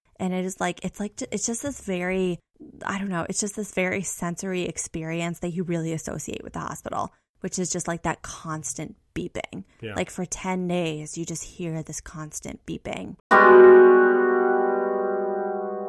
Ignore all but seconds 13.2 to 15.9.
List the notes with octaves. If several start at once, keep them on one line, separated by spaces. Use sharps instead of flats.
G3 G#3 B3 F#4